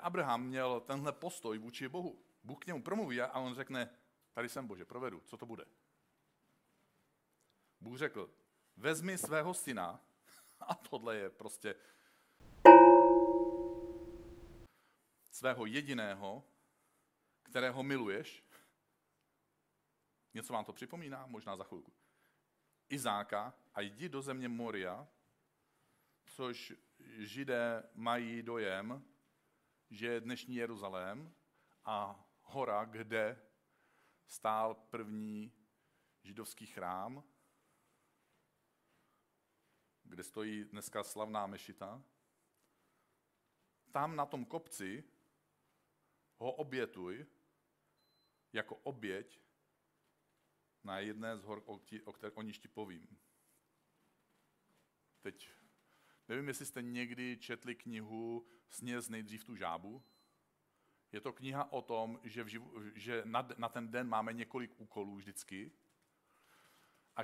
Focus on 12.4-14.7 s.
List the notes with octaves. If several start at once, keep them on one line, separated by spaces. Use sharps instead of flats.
E4 F4 C5 C#5 G#5 A#5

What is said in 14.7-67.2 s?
svého jediného, kterého miluješ. Něco vám to připomíná? Možná za chvilku. Izáka a jdi do země Moria, což židé mají dojem, že je dnešní Jeruzalém a hora, kde stál první židovský chrám, kde stojí dneska slavná mešita. Tam na tom kopci ho obětuj jako oběť na jedné z hor, o, které, o níž ti povím. Teď nevím, jestli jste někdy četli knihu Sněz nejdřív tu žábu. Je to kniha o tom, že, v živu, že na, na ten den máme několik úkolů vždycky a